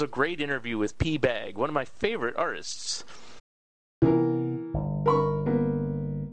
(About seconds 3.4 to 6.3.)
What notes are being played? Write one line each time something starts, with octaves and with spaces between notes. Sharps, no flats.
C3 E3 B3 A#4
G1
A#4 B5 C#6
A#3 B3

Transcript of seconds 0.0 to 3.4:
a great interview with P. Bagge, one of my favorite artists.